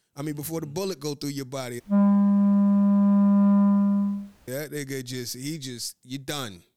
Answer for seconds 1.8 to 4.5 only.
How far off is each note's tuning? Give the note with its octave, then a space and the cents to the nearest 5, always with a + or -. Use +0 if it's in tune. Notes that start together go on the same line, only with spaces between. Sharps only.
G3 +40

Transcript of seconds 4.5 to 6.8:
That nigga just he just you done.